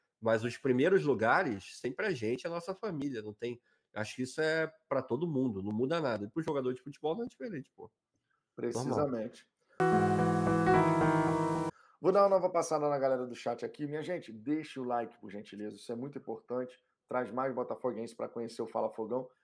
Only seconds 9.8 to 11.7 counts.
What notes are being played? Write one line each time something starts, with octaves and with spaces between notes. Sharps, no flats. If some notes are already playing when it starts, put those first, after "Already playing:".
Already playing: E3 F#4
G#2
E3
E3
F#4
D#3 E4
D#3
D#3
D#3